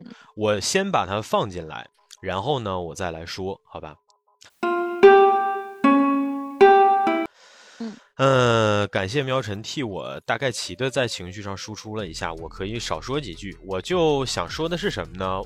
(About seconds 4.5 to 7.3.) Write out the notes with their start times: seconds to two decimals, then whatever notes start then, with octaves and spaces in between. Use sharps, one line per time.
4.63 F4
5.03 G4
5.84 C#4
6.61 G4
7.07 E4